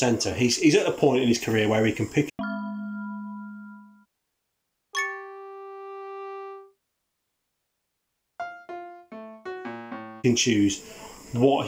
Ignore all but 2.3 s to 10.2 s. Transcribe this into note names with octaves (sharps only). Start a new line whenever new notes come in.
G#3 B5 F6
G4 C#6 A6 C#7
F5
F4
A3
F#4
A#2
A2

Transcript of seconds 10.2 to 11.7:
and choose what